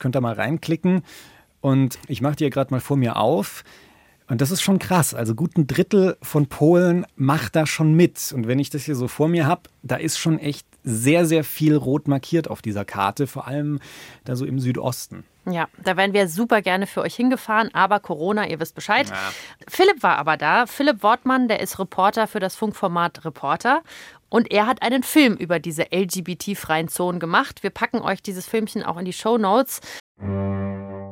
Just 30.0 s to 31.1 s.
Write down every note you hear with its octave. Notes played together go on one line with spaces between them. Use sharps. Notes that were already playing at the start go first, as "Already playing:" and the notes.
G2